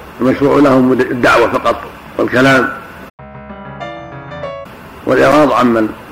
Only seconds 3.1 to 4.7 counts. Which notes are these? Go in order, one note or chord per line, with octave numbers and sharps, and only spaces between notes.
C#2
C#2
G3
C#3
E3 D5 F5
F1
C#3
E2 D5
C#5 E5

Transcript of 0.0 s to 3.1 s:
المشروع لهم الدعوة فقط والكلام